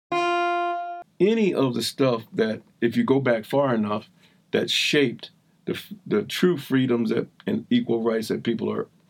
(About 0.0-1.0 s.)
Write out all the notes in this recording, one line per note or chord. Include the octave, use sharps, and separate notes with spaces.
F4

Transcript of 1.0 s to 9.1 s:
any of the stuff that, if you go back far enough, that shaped the the true freedoms that and equal rights that people are